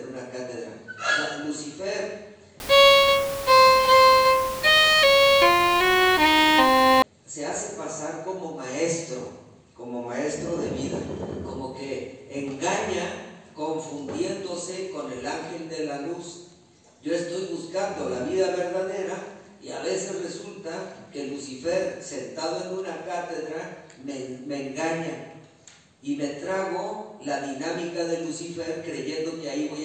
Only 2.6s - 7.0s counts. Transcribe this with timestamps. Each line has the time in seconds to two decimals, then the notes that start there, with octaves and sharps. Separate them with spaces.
2.69 C#5
3.48 C5
3.86 C5
4.64 D#5
5.03 C#5
5.42 F4
5.80 F#4
6.19 D#4
6.58 C4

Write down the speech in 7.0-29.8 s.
se hace pasar como maestro, como maestro de vida, como que engaña confundiéndose con el ángel de la luz yo estoy buscando la vida verdadera y a veces resulta que Lucifer, sentado en una cátedra, me, engaña y me trago la dinámica de Lucifer creyendo que ahí voy